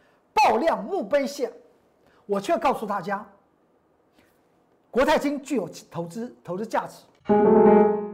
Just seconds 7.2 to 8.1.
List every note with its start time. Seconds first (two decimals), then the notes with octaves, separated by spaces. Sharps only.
7.29 G#3
7.40 G#3
7.44 F#3 A3
7.55 G#3
7.66 G#3